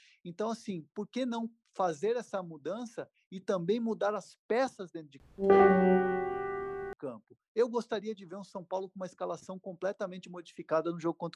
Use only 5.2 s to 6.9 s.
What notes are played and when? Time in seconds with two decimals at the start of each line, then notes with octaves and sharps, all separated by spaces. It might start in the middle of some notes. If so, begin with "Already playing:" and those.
5.40 G3
5.50 G4
5.59 F#4
5.68 F#3